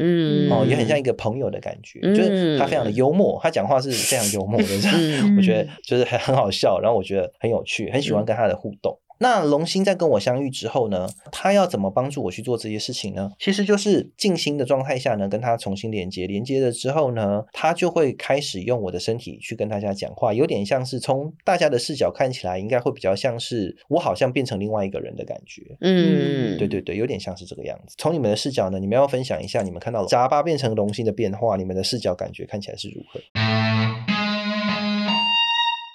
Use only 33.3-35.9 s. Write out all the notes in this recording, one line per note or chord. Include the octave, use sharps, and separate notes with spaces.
A2
G#3
G#3
A#5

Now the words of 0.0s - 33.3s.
嗯哦，也很像一个朋友的感觉，嗯就是他非常的幽默，他讲话是非常幽默的，这样、嗯。我觉得就是很很好笑，然后我觉得很有趣，很喜欢跟他的互动。那龙星在跟我相遇之后呢，他要怎么帮助我去做这些事情呢？其实就是静心的状态下呢，跟他重新连接，连接了之后呢，他就会开始用我的身体去跟大家讲话，有点像是从大家的视角看起来，应该会比较像是我好像变成另外一个人的感觉。嗯对对对，有点像是这个样子。从你们的视角呢，你们要分享一下你们看到杂巴变成龙星的变化，你们的视角感觉看起来是如何？